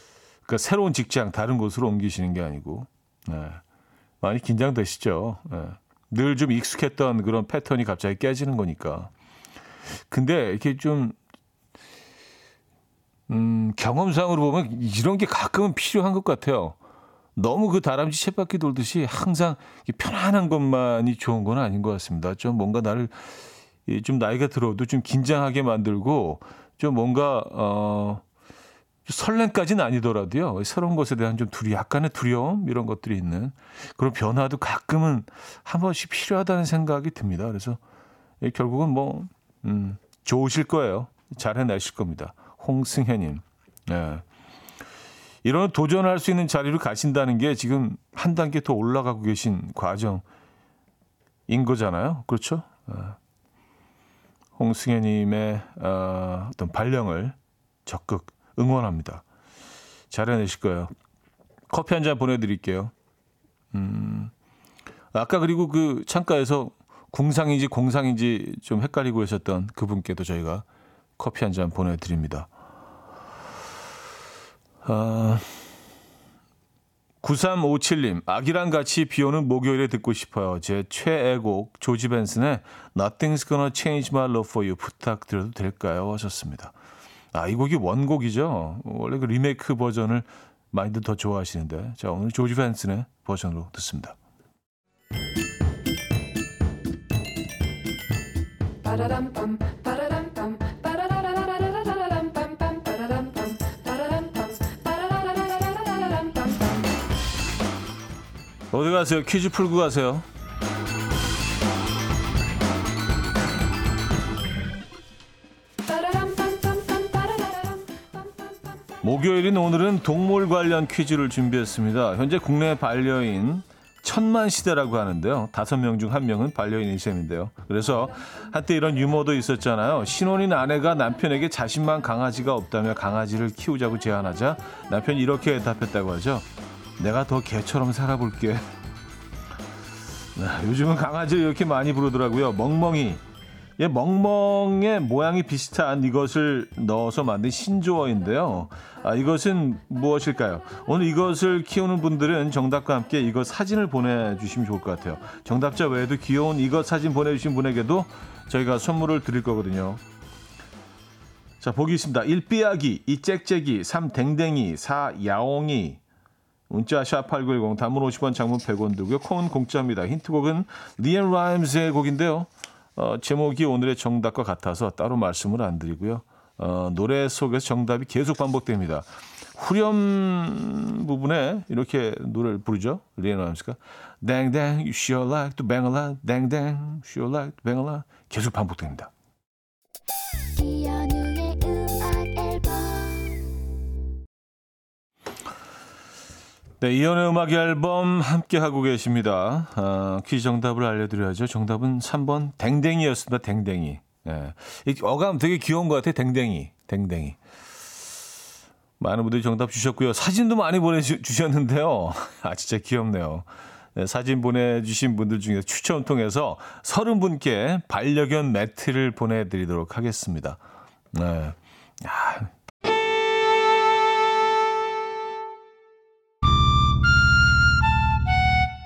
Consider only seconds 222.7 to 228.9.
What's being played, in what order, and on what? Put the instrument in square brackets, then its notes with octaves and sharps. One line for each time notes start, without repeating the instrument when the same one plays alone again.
[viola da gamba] G4 A4
[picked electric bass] D#1 C2 [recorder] D6
[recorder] F6
A5
F#5